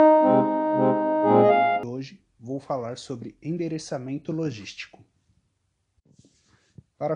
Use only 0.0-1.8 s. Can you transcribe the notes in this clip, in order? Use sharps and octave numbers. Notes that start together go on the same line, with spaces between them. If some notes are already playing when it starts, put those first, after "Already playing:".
Already playing: D#4
C3 G#3 C4
C3 G#3 C4
A#2 G#3 C4 G#4
D#5
F5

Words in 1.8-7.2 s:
hoje vou falar sobre endereçamento logístico. Para